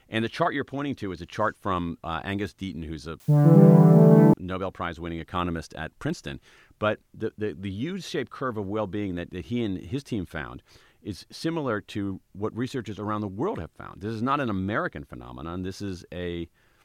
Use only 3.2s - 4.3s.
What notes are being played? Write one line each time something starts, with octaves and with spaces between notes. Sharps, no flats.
D3
E3
G3
E3
D3
A3
A3